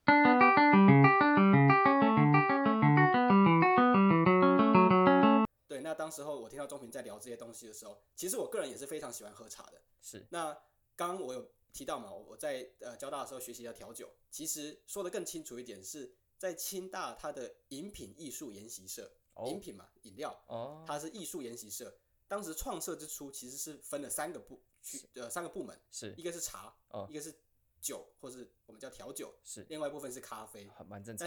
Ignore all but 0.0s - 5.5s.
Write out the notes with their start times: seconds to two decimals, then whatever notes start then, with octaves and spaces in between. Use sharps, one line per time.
0.08 D4
0.25 B3
0.41 G4
0.57 D4
0.73 G3
0.88 C#3
1.04 G4
1.21 D4
1.37 G3
1.53 C#3
1.70 G4
1.86 C#4
2.02 A3
2.17 D3
2.34 G4
2.49 C#4
2.66 A3
2.82 D3
2.97 F#4
3.14 B3
3.30 G3
3.46 E3
3.62 F#4
3.78 B3
3.94 G3
4.10 E3
4.26 F#3
4.42 C#4
4.59 A3
4.75 F#3
4.91 F#3
5.07 C#4
5.23 A3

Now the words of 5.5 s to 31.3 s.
对，那当时候我听到钟平在聊这些东西的时候，其实我个人也是非常喜欢喝茶的。是。那刚刚我有提到嘛，我在呃交大的时候学习了调酒，其实说的更清楚一点，是在清大它的饮品艺术研习社，饮、oh. 品嘛，饮料，哦，它是艺术研习社。当时创设之初，其实是分了三个部。去呃三个部门，是一个是茶，哦，一个是酒，或是我们叫调酒，是另外一部分是咖啡，蛮正常。